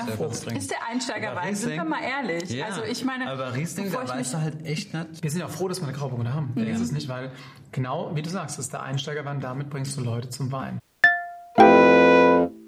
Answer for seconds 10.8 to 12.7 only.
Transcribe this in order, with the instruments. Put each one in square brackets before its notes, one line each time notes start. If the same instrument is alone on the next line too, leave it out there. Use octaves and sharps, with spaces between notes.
[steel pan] F5 [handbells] A6
[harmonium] F2 [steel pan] A3 E4 G4 [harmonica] B4 [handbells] F5 G5